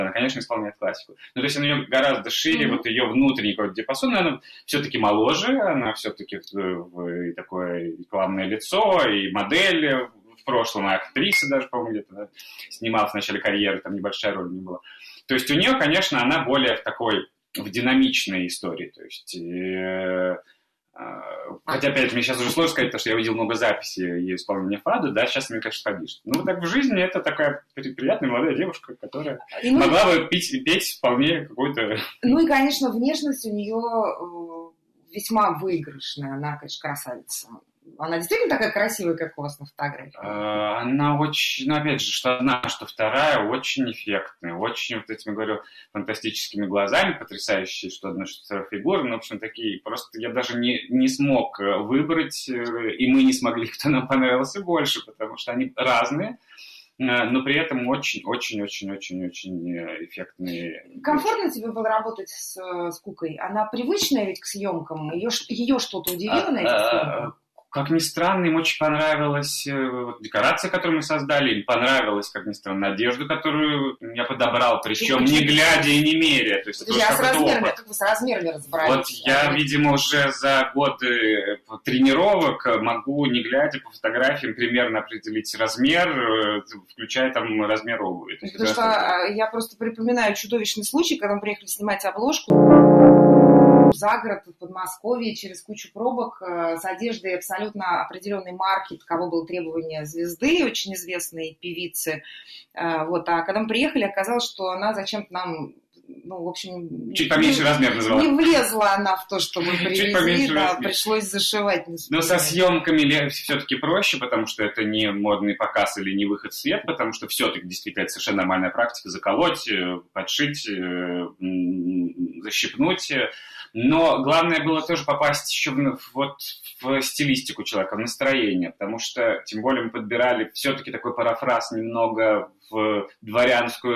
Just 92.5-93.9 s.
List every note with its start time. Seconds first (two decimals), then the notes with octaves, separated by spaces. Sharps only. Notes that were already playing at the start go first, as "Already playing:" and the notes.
Already playing: D3 F3 G#3
92.68 D4 E4
92.97 C4 D4
93.27 B3 C#4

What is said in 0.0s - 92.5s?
она, конечно, исполняет классику. Но то есть она гораздо шире, mm-hmm. вот ее внутренний какой-то диапазон, она все-таки моложе, она все-таки такое рекламное лицо, и модель в прошлом, и актриса даже, по-моему, где-то да, снималась в начале карьеры, там небольшая роль не была. То есть у нее, конечно, она более в такой в динамичной истории. То есть, э, э, хотя, опять, мне сейчас уже сложно сказать, потому что я видел много записей ее исполнения фада, да, сейчас мне, конечно, фадишь. Ну, так в жизни это такая приятная молодая девушка, которая и, ну, могла бы петь, петь вполне какой-то... Ну и, конечно, внешность у нее э, весьма выигрышная, она, конечно, красавица. Она действительно такая красивая, как у вас на фотографии? А, она очень, ну, опять же, что одна, что вторая, очень эффектная, очень, вот этими, говорю, фантастическими глазами, потрясающие, что одна, что вторая фигура, ну, в общем, такие, просто я даже не, не смог э, выбрать, э, и мы не смогли, кто нам понравился больше, потому что они разные, э, но при этом очень-очень-очень-очень-очень эффектные. Комфортно тебе было работать с, с Кукой? Она привычная ведь к съемкам? Ее, ее что-то удивило а, на этих а, съемках? Как ни странно, им очень понравилась э, вот, декорация, которую мы создали, им понравилась, как ни странно, одежду, которую я подобрал, причем не глядя и не меря. То есть Подожди, а с размерами, как вы с размерами разобрались? Вот я, видимо, уже за годы тренировок могу, не глядя по фотографиям, примерно определить размер, включая там размер обуви. То Потому что а, я просто припоминаю чудовищный случай, когда мы приехали снимать обложку